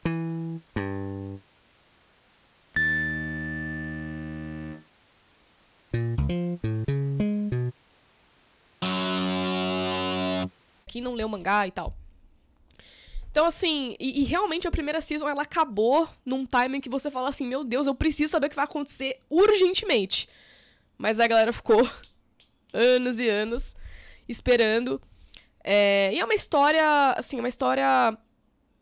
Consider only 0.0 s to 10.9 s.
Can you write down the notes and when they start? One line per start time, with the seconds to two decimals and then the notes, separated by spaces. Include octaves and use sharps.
0.05 E3
0.76 G2
2.76 D#2 A6
5.94 A#2
6.18 C#2
6.29 F3
6.64 A2
6.88 C#3
7.20 G#3
7.52 B2
8.83 F#2 F#3